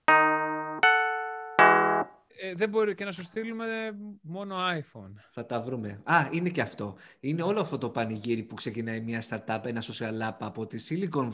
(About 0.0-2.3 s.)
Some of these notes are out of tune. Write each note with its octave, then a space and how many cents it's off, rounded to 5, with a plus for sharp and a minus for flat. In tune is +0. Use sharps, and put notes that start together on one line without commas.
D#3 -25 D#4 +0
A4 +0 F#5 +0
E3 +10 G#3 -10 F#4 +35